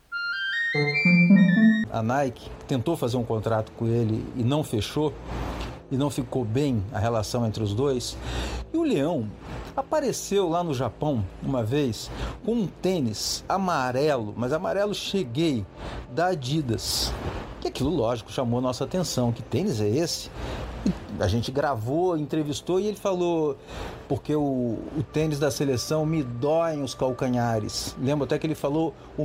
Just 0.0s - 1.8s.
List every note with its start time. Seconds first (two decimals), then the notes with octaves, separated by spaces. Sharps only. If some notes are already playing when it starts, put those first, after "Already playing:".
0.12 F6
0.33 G6
0.53 A#6
0.73 D3 C7
0.87 C7
0.94 D7
1.05 F3
1.30 G3
1.35 F3 A#6
1.48 A6
1.56 A3
1.62 A#6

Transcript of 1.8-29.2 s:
a Nike, tentou fazer um contrato com ele e não fechou, e não ficou bem a relação entre os dois. E o Leão apareceu lá no Japão uma vez com um tênis amarelo, mas amarelo cheguei, da Adidas. E aquilo, lógico, chamou nossa atenção. Que tênis é esse? A gente gravou, entrevistou e ele falou porque o, o tênis da seleção me dói os calcanhares. Lembro até que ele falou o